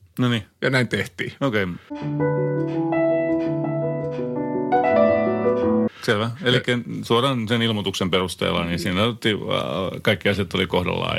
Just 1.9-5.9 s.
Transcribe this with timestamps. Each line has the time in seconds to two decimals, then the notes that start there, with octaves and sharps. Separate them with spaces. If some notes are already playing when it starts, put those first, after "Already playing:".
Already playing: D4
2.02 D3
2.19 D3 B4
2.37 F#3
2.56 E4
2.74 E3
2.92 E3 E5
3.10 B3
3.28 E4
3.46 D3
3.63 D3 E5
3.82 B3
4.00 B3
4.18 B2
4.36 D4
4.54 F#3
4.72 B3 F#5
4.84 E5
4.91 A2
4.96 D5
5.08 A2
5.26 F#3
5.44 B3
5.62 A2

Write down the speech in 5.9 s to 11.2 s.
selvä. Eli suoraan sen ilmoituksen perusteella, niin siinä otti, äh, kaikki asiat oli kohdallaan.